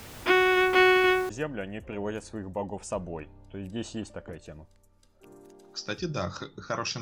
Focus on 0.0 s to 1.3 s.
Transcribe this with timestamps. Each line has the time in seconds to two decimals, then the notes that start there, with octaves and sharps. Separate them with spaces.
0.26 F#4
0.74 F#4